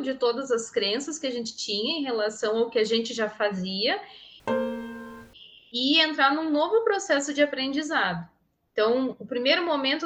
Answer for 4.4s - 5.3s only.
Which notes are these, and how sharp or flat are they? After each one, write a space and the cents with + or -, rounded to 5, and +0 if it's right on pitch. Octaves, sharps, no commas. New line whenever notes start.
A#3 +0 A4 +30 C5 +0